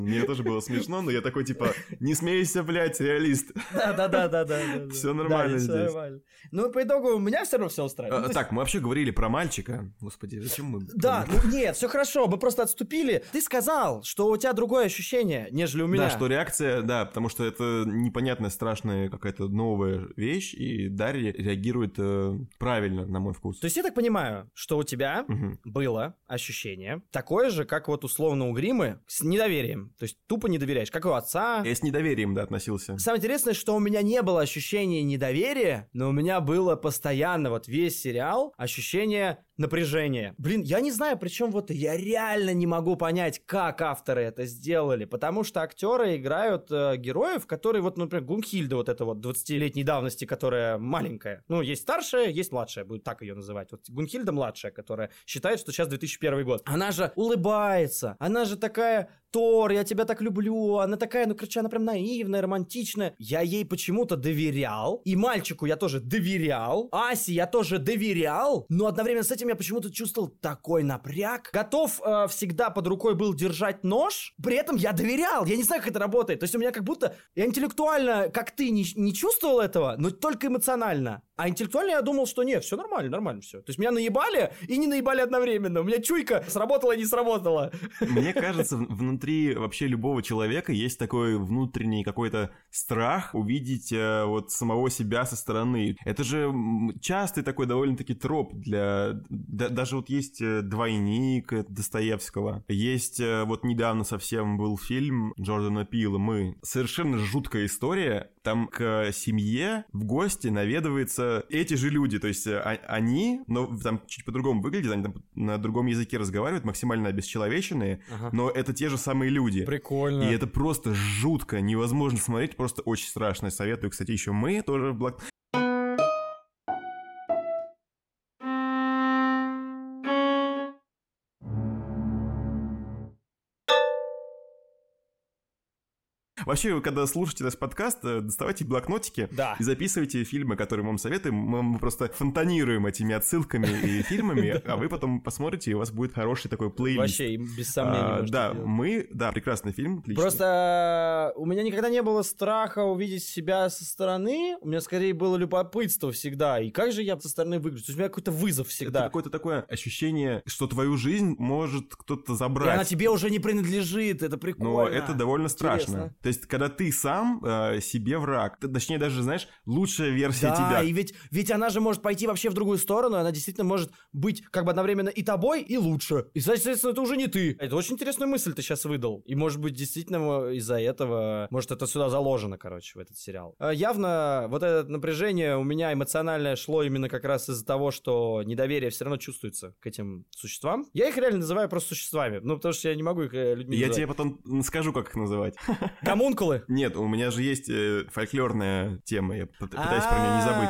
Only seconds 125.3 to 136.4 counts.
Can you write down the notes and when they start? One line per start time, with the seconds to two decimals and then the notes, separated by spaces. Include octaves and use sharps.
125.54 B3
125.98 D#5
126.68 F#5
127.29 E5
128.43 C4
130.04 C#4
131.42 C#2 A2
133.68 B4 C5 D5 A5 D6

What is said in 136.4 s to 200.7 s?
Вообще, когда слушаете наш подкаст, э, доставайте блокнотики Да. и записывайте фильмы, которые мы вам советуем. Мы просто фонтанируем этими отсылками и фильмами, а вы потом посмотрите, и у вас будет хороший такой плейлист. Вообще, без сомнений. А, да, мы, да, прекрасный фильм, отлично. Просто э, у меня никогда не было страха увидеть себя со стороны. У меня скорее было любопытство всегда. И как же я со стороны выгляжу? То есть у меня какой-то вызов Это всегда. какое-то такое ощущение, что твою жизнь может кто-то И забрать. она тебе уже не принадлежит. Это прикольно. Но это довольно страшно. Интересно. То есть, когда ты сам э, себе враг, ты, точнее, даже, знаешь, лучшая версия Да, тебя. и ведь, ведь она же может пойти вообще в другую сторону, и она действительно может быть как бы одновременно и тобой, и лучше. И, соответственно, это уже не ты. Это очень интересную мысль ты сейчас выдал. И, может быть, действительно из-за этого, может, это сюда заложено, короче, в этот сериал. А, Явно вот это напряжение у меня эмоциональное шло именно как раз из-за того, что недоверие все равно чувствуется к этим существам. Я их реально называю просто существами, ну, потому что я не могу их э, людьми Я называть. тебе потом скажу, как их называть. Гомункулы. Нет, у меня же есть э, фольклорная тема, я пыт- пытаюсь про нее не забыть.